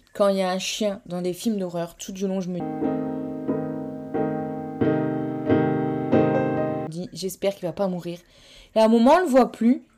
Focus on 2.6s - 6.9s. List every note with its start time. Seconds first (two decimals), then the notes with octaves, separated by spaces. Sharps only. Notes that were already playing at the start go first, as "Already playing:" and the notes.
Already playing: D#3 A3 C4 D#4
2.82 D#3 A3 C4 D#4
3.48 D#3 A3 C4 D#4 B4
4.14 D#3 A3 C4 D#4
4.81 C3 D#3 A3 D#4
5.46 C3 D#3 A3 D#4
6.12 C3 D#3 A3 D#4 C5
6.35 C5
6.57 D#5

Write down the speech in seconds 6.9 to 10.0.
dis, j'espère qu'il va pas mourir. Et à un moment, on le voit plus.